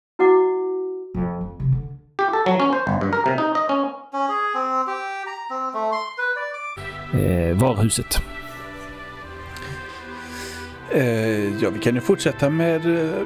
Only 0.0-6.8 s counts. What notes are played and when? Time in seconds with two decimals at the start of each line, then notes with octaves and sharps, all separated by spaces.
0.19 E4 F#4 D#5 F#5 D6
1.14 F2
1.41 C4
1.60 C3
1.72 D3
2.19 G4
2.33 A4
2.46 F#3
2.60 C#4
2.73 C5
2.87 G1
3.01 G2
3.13 A#4
3.26 C3
3.38 D#4
3.55 D#5
3.69 C#4
4.13 C#4
4.29 G#4
4.54 C4
4.87 G4
5.27 A#5
5.50 C4
5.74 A3
5.92 C6
6.18 B4
6.36 D5
6.54 D6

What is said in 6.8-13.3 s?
eh, varuhuset. Eh, ja, vi kan ju fortsätta med eh,